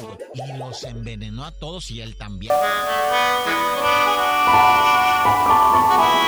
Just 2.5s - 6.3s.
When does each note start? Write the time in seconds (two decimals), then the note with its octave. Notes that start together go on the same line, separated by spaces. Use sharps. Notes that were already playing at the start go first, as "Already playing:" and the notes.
Already playing: D5 F#5
2.61 G#3
2.85 A3
3.10 B3
3.46 E3 G#3 B3
3.76 C#4
3.81 B3 D4
4.06 G#4
4.17 D4 F#4
4.47 B5
4.53 F#5 A5
5.25 G#5 B5
5.46 D6
5.50 A5 C#6
5.73 A5 C#6
5.90 F#4
5.98 E4 G#4 G#5 B5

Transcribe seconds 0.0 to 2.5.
güey. Y los envenenó a todos y él también.